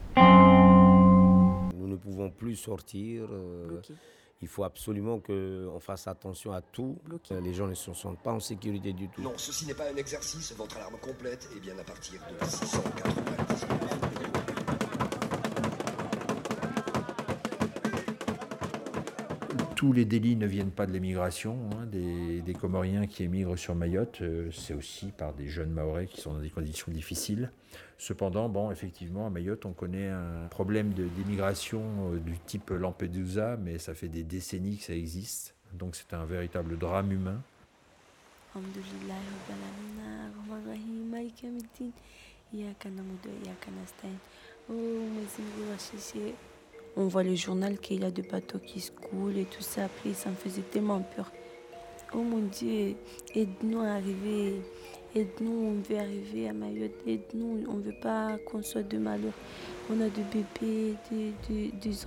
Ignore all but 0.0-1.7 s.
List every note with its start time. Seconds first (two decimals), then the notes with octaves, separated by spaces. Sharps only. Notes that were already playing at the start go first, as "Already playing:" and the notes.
0.17 F#2 C4